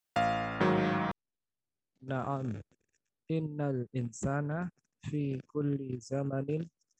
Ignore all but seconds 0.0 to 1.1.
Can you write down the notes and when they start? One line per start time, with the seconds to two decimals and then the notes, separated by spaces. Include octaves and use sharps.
0.16 A1 F5
0.60 G#2 D#3 F#3